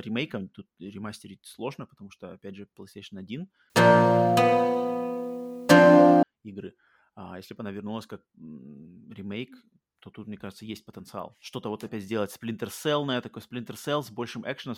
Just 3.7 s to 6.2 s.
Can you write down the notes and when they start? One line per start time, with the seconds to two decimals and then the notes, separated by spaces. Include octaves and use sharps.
3.76 A#2 F3 A#3
4.37 B3
5.69 F3 C4 D4